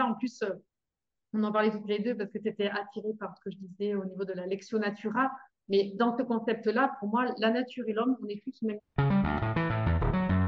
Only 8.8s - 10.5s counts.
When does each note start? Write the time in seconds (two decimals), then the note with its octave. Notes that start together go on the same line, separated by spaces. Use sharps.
8.98 C#3
9.10 G3
9.24 D2
9.42 A2
9.56 E3
9.70 A2
9.86 E2
10.01 D1
10.13 F#3
10.29 F#2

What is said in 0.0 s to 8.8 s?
En plus, euh, on en parlait toutes les deux parce que tu étais attirée par ce que je disais au niveau de la lectio natura. Mais dans ce concept-là, pour moi, la nature et l'homme, on est tous au même